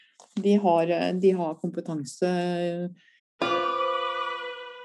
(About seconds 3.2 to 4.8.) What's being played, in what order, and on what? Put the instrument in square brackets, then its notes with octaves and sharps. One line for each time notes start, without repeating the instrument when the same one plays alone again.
[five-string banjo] F4 [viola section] B4 [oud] C5 F5 [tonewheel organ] D6